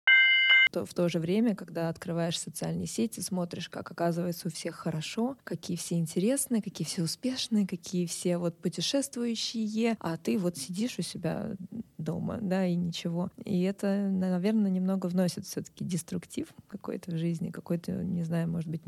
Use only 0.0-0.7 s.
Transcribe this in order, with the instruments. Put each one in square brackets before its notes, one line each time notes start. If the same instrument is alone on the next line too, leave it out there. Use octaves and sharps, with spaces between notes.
[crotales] G6 C7 F#7
G6 C7 F#7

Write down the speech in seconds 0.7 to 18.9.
то, в то же время, когда открываешь социальные сети, смотришь, как оказывается у всех хорошо, как какие все интересные, какие все успешные, какие все вот путешествующие, а ты вот сидишь у себя дома, да, и ничего. И это, наверное, немного вносит все-таки деструктив какой-то в жизни, какой-то, не знаю, может быть,